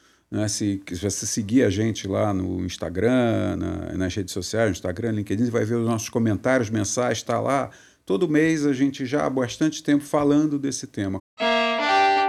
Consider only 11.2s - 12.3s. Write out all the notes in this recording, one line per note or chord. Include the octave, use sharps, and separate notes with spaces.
A#3 E5
D4 G4